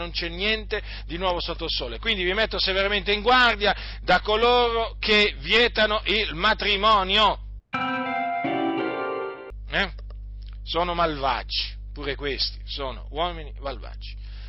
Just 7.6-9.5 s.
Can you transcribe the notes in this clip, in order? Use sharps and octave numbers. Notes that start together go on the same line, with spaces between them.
B3 C4 G5 E6
F5
C#4 E4 F#4 G4 D5
G4 A4 A#4 C5 D5